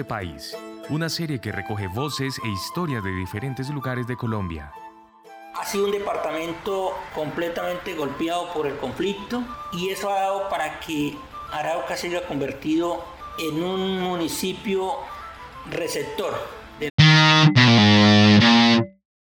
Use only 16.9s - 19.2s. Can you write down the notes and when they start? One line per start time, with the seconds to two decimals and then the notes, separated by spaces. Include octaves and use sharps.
16.99 D#3
17.56 B2
17.67 A#2
17.77 G#2
18.41 A#2